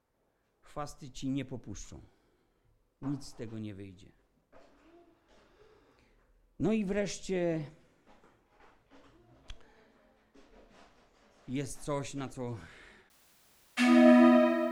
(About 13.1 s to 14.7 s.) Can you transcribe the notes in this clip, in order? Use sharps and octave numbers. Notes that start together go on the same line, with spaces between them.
B3 E4 D#5